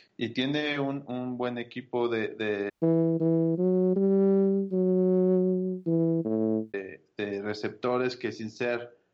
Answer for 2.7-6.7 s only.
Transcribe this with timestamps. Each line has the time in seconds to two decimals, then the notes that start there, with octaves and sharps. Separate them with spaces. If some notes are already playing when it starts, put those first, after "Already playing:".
2.82 E3
3.20 E3
3.58 F#3
3.96 G3
4.72 F#3
5.87 E3
6.24 A2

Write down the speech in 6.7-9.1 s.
de, receptores que sin ser